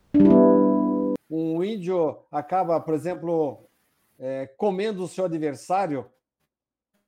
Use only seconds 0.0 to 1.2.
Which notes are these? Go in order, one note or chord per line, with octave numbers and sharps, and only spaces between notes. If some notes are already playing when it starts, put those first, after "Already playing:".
D4
G3
E4
B3